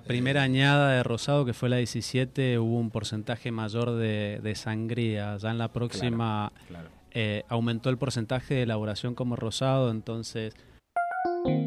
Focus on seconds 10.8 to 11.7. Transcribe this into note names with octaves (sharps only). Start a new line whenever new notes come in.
F5
F#5
F4
D#3 A#3 C4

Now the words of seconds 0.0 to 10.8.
primera añada de rosado, que fue la 17, hubo un porcentaje mayor de, de sangría. Ya en la próxima claro. eh, aumentó el porcentaje de elaboración como rosado, entonces